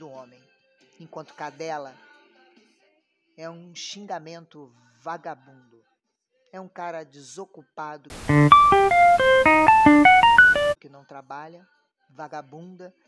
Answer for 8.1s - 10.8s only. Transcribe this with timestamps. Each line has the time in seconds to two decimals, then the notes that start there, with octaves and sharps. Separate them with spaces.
8.29 D3
8.52 D6
8.72 G4
8.91 F5
9.20 C5
9.46 D#4
9.68 A5
9.86 D4
10.05 F#5
10.23 A#5
10.38 F#6
10.56 D5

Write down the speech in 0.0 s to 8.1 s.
do homem, enquanto cadela é um xingamento vagabundo. É um cara desocupado